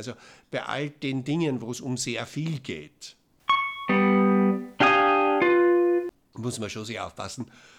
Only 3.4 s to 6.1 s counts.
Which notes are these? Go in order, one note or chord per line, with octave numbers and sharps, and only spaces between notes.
C#6
G3 B3
D4 G4 F5 G#5 D#6
F4 B4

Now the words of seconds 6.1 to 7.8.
muss man schon sehr aufpassen.